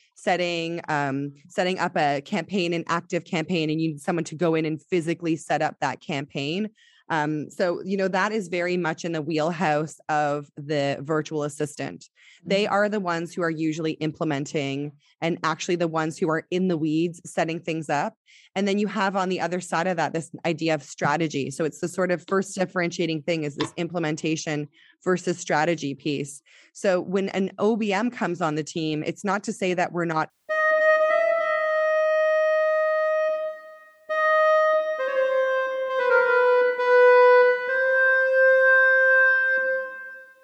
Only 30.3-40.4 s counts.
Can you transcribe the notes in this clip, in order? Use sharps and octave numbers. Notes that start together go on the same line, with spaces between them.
D#5
D#5
D#5
E5
D#5
D#5
C5
C#5
C5
C5
B4
A#4
B4
B4
C5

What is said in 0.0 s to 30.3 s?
setting um, setting up a campaign, an active campaign, and you need someone to go in and physically set up that campaign, um, so, you know, that is very much in the wheelhouse of the virtual assistant. They mm-hmm. are the ones who are usually implementing and actually the ones who are in the weeds setting things up. And then you have on the other side of that this idea of strategy. So it's the sort of first differentiating thing is this implementation versus strategy piece. So when an OBM comes on the team, it's not to say that we're not